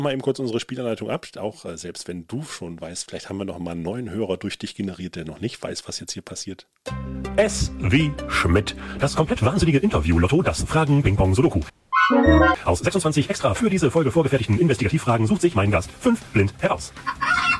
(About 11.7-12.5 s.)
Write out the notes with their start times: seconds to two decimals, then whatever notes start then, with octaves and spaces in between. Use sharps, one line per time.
11.92 C6 C#6 D#6 E6 F#6
12.10 B3 C#4 A#4
12.23 D#2 D#4 E4 C#5 A#6
12.40 C5 F5 F#5 C6 G6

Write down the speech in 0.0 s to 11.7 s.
mal eben kurz unsere Spielanleitung ab. Auch äh, selbst wenn du schon weißt, vielleicht haben wir noch mal einen neuen Hörer durch dich generiert, der noch nicht weiß, was jetzt hier passiert. S wie Schmidt. Das komplett wahnsinnige Interview-Lotto, das Fragen-Ping-Pong-Sudoku.